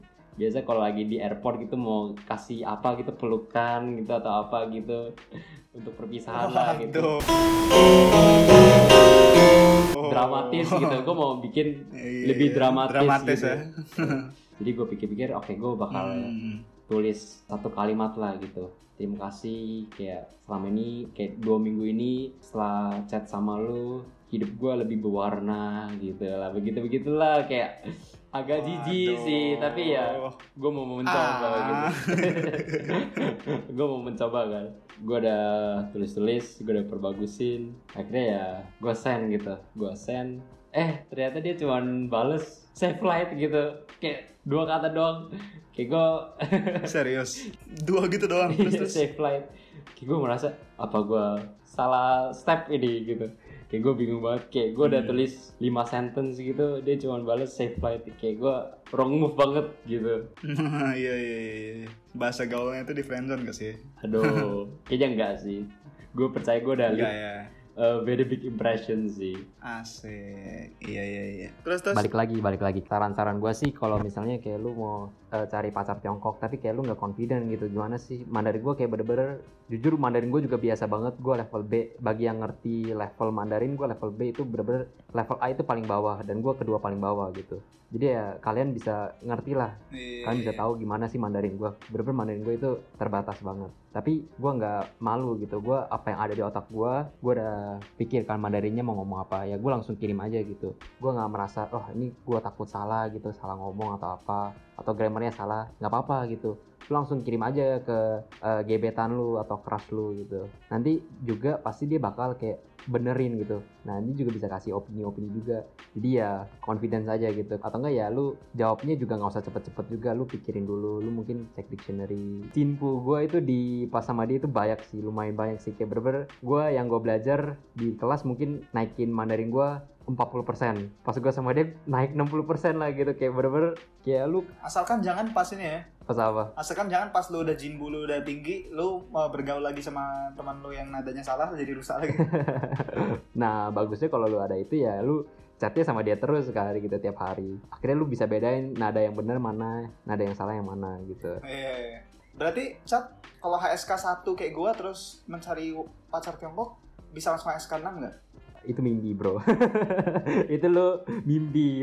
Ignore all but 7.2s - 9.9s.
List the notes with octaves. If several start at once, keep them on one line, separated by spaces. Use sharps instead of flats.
E4
F#3 A3 C4
E3 G#3
D2 G2 B2 G3 G#3
A#3 C4 D#4 F#4 G4
F3 E4 A4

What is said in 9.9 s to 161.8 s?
dramatis gitu gue mau bikin Iya, lebih dramatis, dramatis gitu. ya. jadi gue pikir-pikir oke gue bakal Hmm. Tulis satu kalimat lah gitu. Terima kasih kayak selama ini kayak dua minggu ini setelah chat sama lu hidup gue lebih berwarna gitu lah. Begitu begitulah kayak agak jijik sih. Tapi ya gue mau mencoba Ah. gitu. Gue mau mencoba kan. Gue udah tulis-tulis gue udah perbagusin. Akhirnya ya gue send gitu. Gue send. Eh ternyata dia cuman bales save flight gitu kayak dua kata doang kayak gue Serius. Dua gitu doang. Terus terus. save flight kayak gue merasa apa gue salah step ini gitu kayak gue bingung banget kayak gue udah tulis 5 sentence gitu dia cuma balas save flight kayak gue wrong move banget gitu Iya iya iya. iya. Bahasa gaulnya itu di friendzone gak sih? aduh kayaknya enggak sih gue percaya gue udah Enggak ya. A very big impression sih Asik. Iya iya iya. Terus terus. balik lagi balik lagi saran-saran gue sih kalau misalnya kayak lu mau eh, cari pacar Tiongkok tapi kayak lu nggak confident gitu gimana sih Mandarin gue kayak bener-bener jujur Mandarin gue juga biasa banget gue level B bagi yang ngerti level Mandarin gue level B itu bener-bener level A itu paling bawah dan gue kedua paling bawah gitu jadi ya kalian bisa ngerti lah. Iya, kalian bisa iya. tahu gimana sih Mandarin gue bener-bener Mandarin gue itu terbatas banget. Tapi gue nggak malu gitu. Gue apa yang ada di otak gue gue udah pikirkan Mandarinnya mau ngomong apa. Ya gue langsung kirim aja gitu. Gue nggak merasa oh ini gue takut salah gitu salah ngomong atau apa. Atau grammarnya salah. Nggak apa-apa gitu lu langsung kirim aja ke eh, gebetan lu atau crush lu gitu. Nanti juga pasti dia bakal kayak benerin gitu. Nah ini juga bisa kasih opini-opini juga. Jadi ya confidence aja gitu. Atau enggak ya lu jawabnya juga nggak usah cepet-cepet juga. Lu pikirin dulu. Lu mungkin cek dictionary. Cinpu gue itu di pas sama dia itu banyak sih. Lumayan banyak sih. Kayak bener-bener gue yang gue belajar di kelas mungkin naikin Mandarin gue 40% pas gue sama dia naik 60% lah gitu. Kayak bener-bener kayak lu Asalkan jangan pas ini ya. Pas apa Asalkan jangan pas lu udah jinbu lu udah tinggi, lu mau bergaul lagi sama teman lu yang nadanya salah jadi rusak lagi. nah bagusnya kalau lu ada itu ya lu chatnya sama dia terus sekali gitu tiap hari akhirnya lu bisa bedain nada yang bener mana nada yang salah yang mana gitu Iya. iya. Berarti Chat kalau HSK 1 kayak gua terus mencari pacar Tiongkok bisa langsung HSK 6 nggak? Itu mimpi bro. Itu lu mimpi.